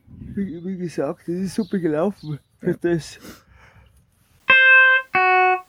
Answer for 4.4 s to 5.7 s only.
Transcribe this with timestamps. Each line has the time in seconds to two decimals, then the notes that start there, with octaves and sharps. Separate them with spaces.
4.50 C5
5.15 F#4